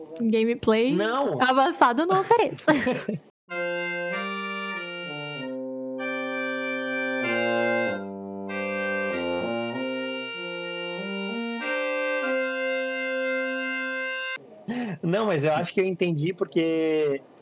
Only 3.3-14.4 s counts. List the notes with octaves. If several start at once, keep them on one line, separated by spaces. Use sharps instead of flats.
F3 C5 F5
G3 A#4 D5
F3 A#4
D3
C3
D5 G5
A#2 C5 F5
G2
G4 C5
F2 A#4
A#2
C3 A#4
F3
G3
A#3
D4 G4 C5
C4 C5 F5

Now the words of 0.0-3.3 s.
Gameplay Não, avançado não ofereço.